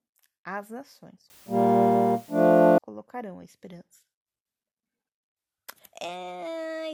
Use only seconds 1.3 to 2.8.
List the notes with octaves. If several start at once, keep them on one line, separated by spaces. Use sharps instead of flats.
A#2 G3 A#3
F3 A3 D4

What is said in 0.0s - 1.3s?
as nações